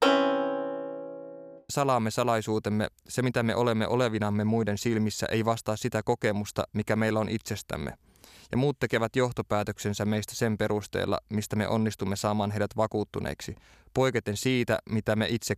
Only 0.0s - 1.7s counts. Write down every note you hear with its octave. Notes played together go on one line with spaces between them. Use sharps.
C3 E3 C4 C#4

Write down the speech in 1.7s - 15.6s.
salaamme salaisuutemme, se mitä me olemme olevinamme muiden silmissä ei vastaa sitä kokemusta, mikä meillä on itsestämme. Ja muut tekevät johtopäätöksensä meistä sen perusteella, mistä me onnistumme saamaan heidät vakuuttuneiksi, poiketen siitä, mitä me itse